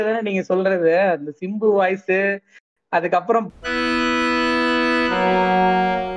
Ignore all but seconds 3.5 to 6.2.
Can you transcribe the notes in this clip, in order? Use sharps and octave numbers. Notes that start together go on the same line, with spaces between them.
B3 E4 F#6
F#3 A#3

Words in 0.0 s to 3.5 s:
தானே நீங்க சொல்றது. அந்த சிம்பு வாய்ஸ் அதுக்கப்புறம்